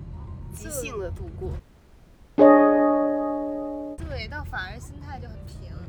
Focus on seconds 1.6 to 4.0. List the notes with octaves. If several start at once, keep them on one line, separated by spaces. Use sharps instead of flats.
D4 G#4 C#5 D#5